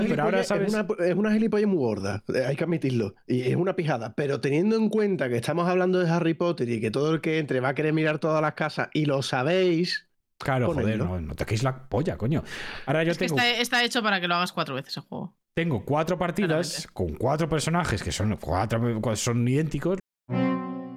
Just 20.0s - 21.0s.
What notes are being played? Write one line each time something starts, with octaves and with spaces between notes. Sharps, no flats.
B2 F#3 C4